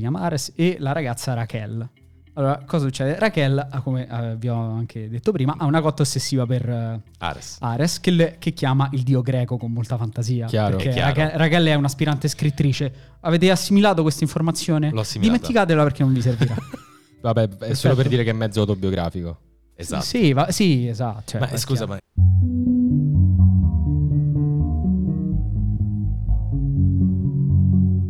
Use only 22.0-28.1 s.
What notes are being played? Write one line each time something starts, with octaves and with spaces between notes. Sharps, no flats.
F#2
B3
B3
D3
F#2
F#2
D#2
D3
D3
D3
D#2
F#3
D#3
G#1
G#2
G#2
G#1
G#1
C#3
F#2
F#3
C#3
F#2
F#3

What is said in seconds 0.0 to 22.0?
si chiama Ares e la ragazza Raquel. Allora, cosa succede? Raquel, ha, come eh, vi ho anche detto prima, ha una cotta ossessiva per eh, Ares. Ares che, le- che chiama il dio greco con molta fantasia. Chiaro. Perché Chiaro. Raquel, Raquel è un'aspirante scrittrice. Avete assimilato questa informazione? L'ho assimilata. Dimenticatela perché non vi servirà. Vabbè, è solo per dire che è mezzo autobiografico. Esatto. Sì, va- sì, esatto. cioè, ma è scusa, chiaro.